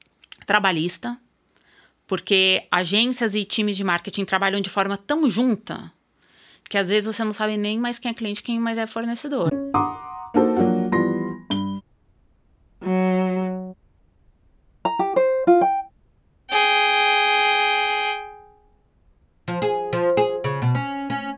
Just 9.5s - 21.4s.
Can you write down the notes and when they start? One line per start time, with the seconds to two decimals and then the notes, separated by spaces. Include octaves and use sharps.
9.51 C#4
9.74 F#5 A#5 C6 D6 D#6
10.34 A#3 D#4 F#4 A4 C5
10.57 F3 F#3 A#3 D4 F#4
10.92 E3 F3 G3 B3 C6 A#6
11.50 G2 G7
12.84 F#3
14.85 A#5
14.99 G4
15.16 C5
15.47 F4
15.61 G5
16.51 G#4 G5
19.48 F3
19.62 G#4
19.93 F3
20.17 G#4
20.44 C#3
20.62 B2
20.75 C#4
21.10 C#4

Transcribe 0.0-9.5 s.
trabalhista, porque agências e times de marketing trabalham de forma tão junta que às vezes você não sabe nem mais quem é cliente, quem mais é fornecedor,